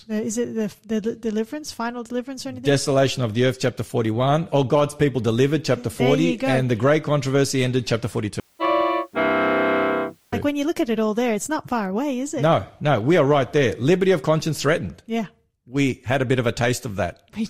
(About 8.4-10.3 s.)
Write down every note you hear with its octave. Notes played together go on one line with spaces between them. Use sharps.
E4 F4 C#5 D5
G2 C3 E3 A#3 C4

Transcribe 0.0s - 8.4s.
The- Is it the, the, the deliverance, final deliverance, or anything? Desolation of the earth, chapter 41. Or God's people delivered, chapter There 40. you go. And the great controversy ended, chapter 42.